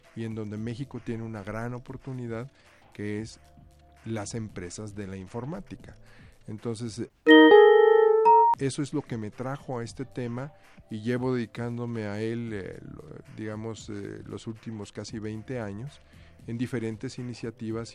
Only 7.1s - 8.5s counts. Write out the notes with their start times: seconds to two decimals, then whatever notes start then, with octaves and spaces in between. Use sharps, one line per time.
7.27 D#4 A#4 A#6 G7
7.51 G#4 A4
8.25 A#5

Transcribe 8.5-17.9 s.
eso es lo que me trajo a este tema y llevo dedicándome a él, eh, digamos, eh, los últimos casi 20 años en diferentes iniciativas